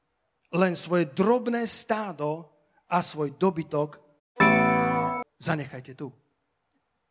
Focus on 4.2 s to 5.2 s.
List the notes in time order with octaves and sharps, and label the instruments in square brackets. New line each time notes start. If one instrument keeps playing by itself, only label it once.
[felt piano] A1 [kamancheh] B3 [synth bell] B5 E6 C#7 [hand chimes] A6 D7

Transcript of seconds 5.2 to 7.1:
zanechajte tu.